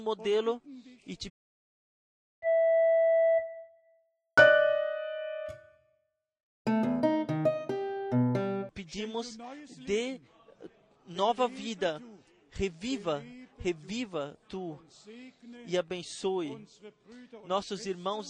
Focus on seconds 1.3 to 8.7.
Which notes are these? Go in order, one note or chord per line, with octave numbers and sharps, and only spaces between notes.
E5
D5 D#5 F#6
A3
E2
D#4
D#3
D#5
G4
B2
G3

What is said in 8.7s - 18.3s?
pedimos de nova vida. Reviva, reviva tu e abençoe nossos irmãos